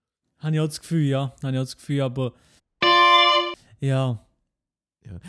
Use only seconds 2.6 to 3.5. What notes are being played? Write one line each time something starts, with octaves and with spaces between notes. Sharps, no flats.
F4 D5 C6